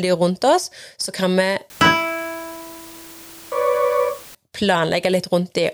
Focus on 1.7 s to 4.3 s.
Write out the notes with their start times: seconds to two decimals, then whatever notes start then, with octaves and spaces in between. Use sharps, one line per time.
1.81 E4
3.52 B4 C#5 D5